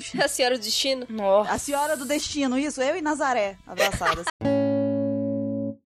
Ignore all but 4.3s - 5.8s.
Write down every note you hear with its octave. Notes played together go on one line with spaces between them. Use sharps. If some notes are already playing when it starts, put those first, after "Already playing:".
A2 C#4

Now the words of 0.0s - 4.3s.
A senhora do destino. Nossa. A Senhora do Destino, isso, eu e Nazaré abraçadas.